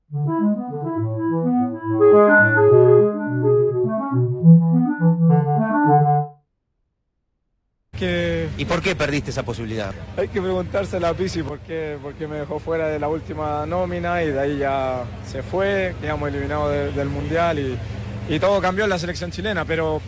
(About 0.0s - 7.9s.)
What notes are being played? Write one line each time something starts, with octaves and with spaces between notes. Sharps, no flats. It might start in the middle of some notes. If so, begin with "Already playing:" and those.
D3
E4
G#3
B3
D3
E4
A2
E4
E3
B3
A2
E4
A2
G#4
G#3
D4
A2
G#4
B2
G#4
G#3
D4
B2
G#4
B2
B2
A3
C#4
B2
B2
E3
E3
B3
D4
E3
E3
D3
D3
A3
D4
D3
D3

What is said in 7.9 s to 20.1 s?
que ¿Y por qué perdiste esa posibilidad? hay que preguntársela a Pisi por qué, por qué me dejó fuera de la última nómina y de ahí ya se fue, quedamos eliminados de- del Mundial y, y todo cambió en la selección chilena, pero,